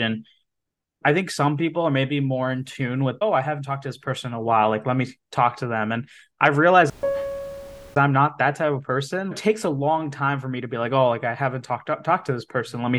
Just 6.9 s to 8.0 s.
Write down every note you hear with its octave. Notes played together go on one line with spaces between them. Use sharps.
C#5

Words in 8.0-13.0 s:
I'm not that type of person. It takes a long time for me to be like, oh, like I haven't talked talked to this person. Let me